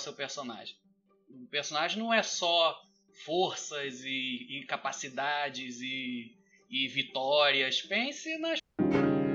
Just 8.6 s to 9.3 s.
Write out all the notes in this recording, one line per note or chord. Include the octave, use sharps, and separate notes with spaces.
D#3 G3 C#4 F4
C#3
D#3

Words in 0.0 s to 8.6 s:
seu personagem. O personagem não é só forças e, e capacidades e, e vitórias. Pense nas